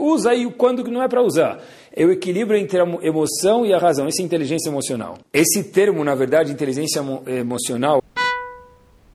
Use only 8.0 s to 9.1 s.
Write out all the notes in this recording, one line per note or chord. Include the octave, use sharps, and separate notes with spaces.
B4